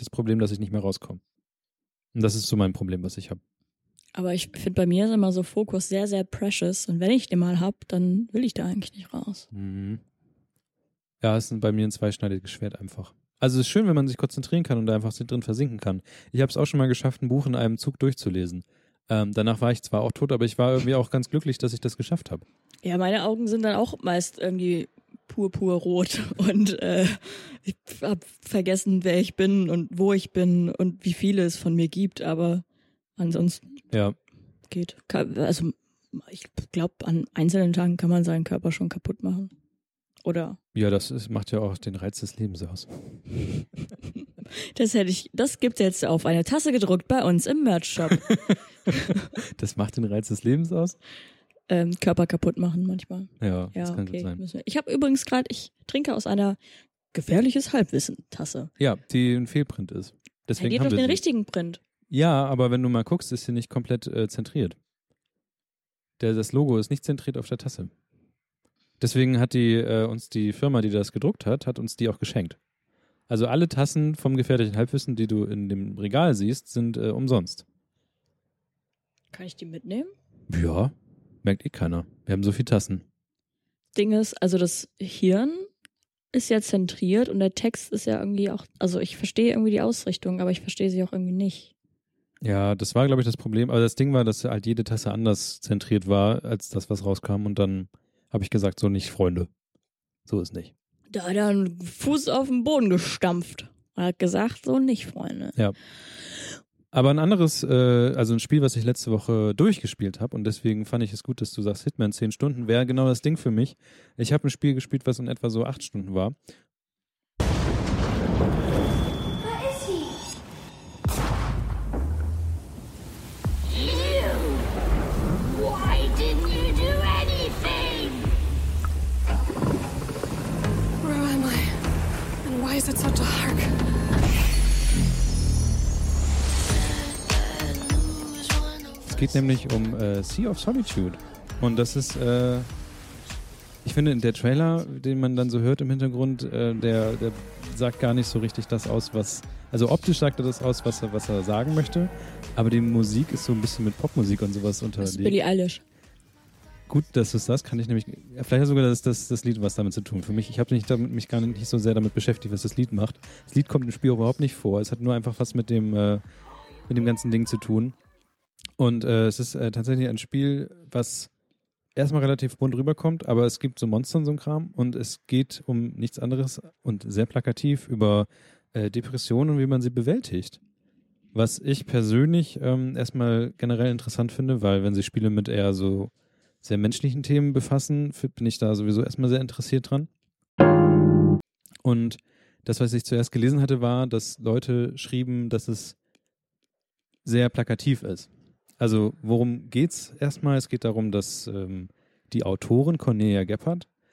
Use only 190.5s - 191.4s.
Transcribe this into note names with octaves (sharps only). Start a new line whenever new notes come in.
G2 D#3 G#3 F4 C#5 F5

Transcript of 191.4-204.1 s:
Und das, was ich zuerst gelesen hatte, war, dass Leute schrieben, dass es sehr plakativ ist. Also worum geht's erstmal? Es geht darum, dass ähm, die Autorin Cornelia Gebhardt